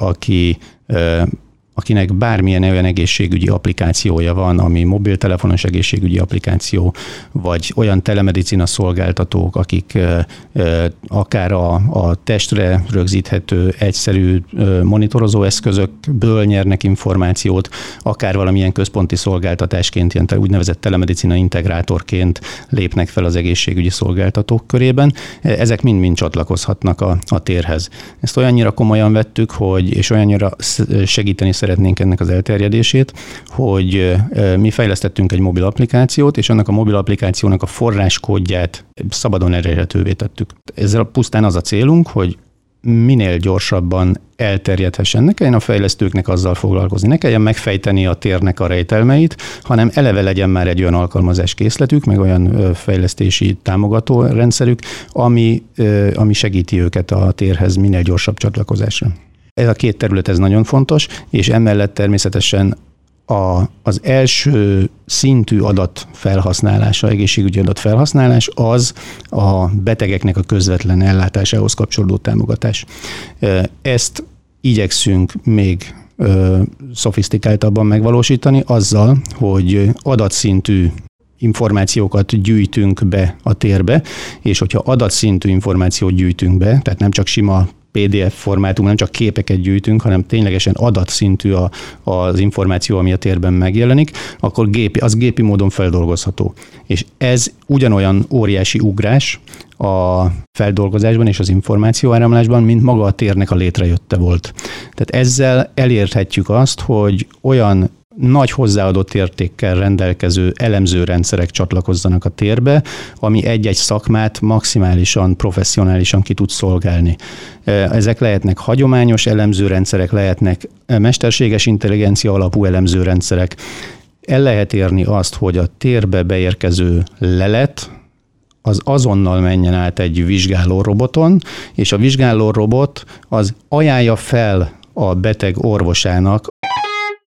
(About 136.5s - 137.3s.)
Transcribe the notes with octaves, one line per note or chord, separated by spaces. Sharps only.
G5
B5
G#5
G#4